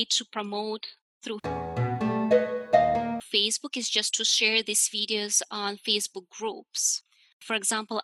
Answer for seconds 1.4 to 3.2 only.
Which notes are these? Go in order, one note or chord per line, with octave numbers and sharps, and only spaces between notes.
E2 C#4
B2
G3 A3
B4 C#5 D#5
D#2 D#5 F5
A#3